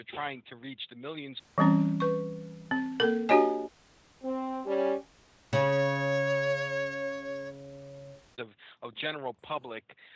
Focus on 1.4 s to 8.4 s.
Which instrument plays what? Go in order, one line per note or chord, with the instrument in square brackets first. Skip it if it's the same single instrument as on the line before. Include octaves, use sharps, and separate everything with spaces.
[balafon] E3 G3 C4 C#4
B4 C#6
C4
A#3 A4 A#4
D4 F#4 G4 C#5 D#5 G#5
[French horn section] C4
G3 C#4
[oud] C#3 [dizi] C#5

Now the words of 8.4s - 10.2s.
of of general public,